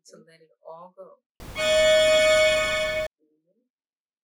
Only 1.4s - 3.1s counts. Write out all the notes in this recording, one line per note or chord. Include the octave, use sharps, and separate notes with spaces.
D#5 C#6 F#6 A6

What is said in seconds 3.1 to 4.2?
Mm-hmm.